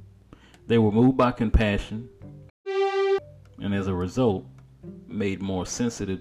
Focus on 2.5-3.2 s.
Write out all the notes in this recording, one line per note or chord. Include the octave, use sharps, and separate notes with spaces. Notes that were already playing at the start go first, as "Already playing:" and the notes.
G4